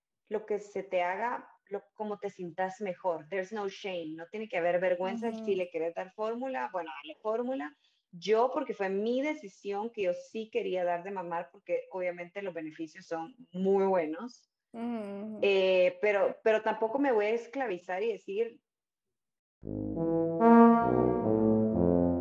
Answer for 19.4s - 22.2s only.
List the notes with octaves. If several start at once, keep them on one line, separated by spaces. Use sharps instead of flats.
G#1
E3
A#3
B1
A2
F2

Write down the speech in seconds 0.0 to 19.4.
lo que se te haga, lo, como te sientas mejor. There's no shame, no tiene que haber vergüenza si le quieres dar fórmula, bueno, dale fórmula, yo, porque fue mi decisión que yo sí quería dar de mamar, porque obviamente los beneficios son muy buenos, eh, pero, pero tampoco me voy a esclavizar y decir,